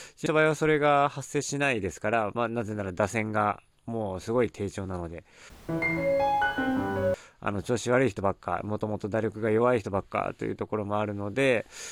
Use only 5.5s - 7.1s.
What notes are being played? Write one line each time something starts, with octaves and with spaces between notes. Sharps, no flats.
E3
C7
C#4
G#5
F#6
C4
G2
C#5